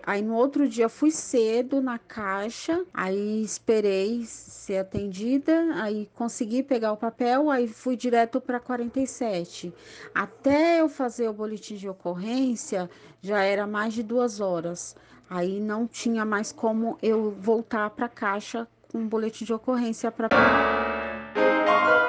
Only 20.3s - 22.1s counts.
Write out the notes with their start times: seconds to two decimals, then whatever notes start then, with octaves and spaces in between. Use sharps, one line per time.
20.31 D2 A#2 A3 C#4 D5 F6
21.35 G#3 C4 D#4
21.66 D#5 F5 C6 C#6
21.85 B4 F6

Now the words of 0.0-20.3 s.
Aí no outro dia fui cedo na caixa, aí esperei ser atendida, aí consegui pegar o papel, aí fui direto para 47. Até eu fazer o boletim de ocorrência, já era mais de duas horas. Aí não tinha mais como eu voltar para a caixa um boletim de ocorrência para